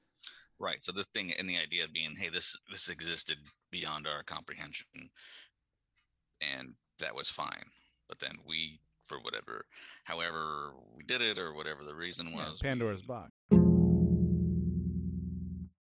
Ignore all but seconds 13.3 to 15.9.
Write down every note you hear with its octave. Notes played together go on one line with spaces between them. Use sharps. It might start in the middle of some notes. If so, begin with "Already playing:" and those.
B1 E2 F3 G#3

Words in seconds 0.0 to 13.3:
right so the thing and the idea of being hey this this existed beyond our comprehension and that was fine but then we for whatever however we did it or whatever the reason Yeah, was Pandora's we, box.